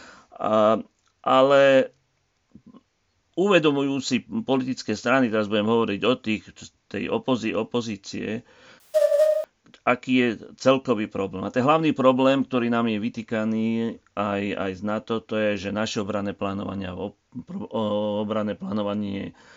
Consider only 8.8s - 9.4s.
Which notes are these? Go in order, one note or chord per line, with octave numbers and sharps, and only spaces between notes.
D#5
D5
D5
D#5